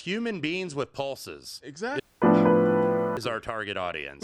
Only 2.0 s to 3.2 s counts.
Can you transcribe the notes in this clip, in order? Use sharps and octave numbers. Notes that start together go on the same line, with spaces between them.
A2 F3 B3 D4 B4
B4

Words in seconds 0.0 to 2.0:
Human beings with pulses Exactly.